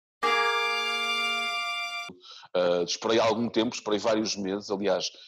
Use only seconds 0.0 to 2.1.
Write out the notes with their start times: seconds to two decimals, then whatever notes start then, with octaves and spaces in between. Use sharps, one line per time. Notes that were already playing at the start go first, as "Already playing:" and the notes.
0.23 A#3 G#4 F5 D6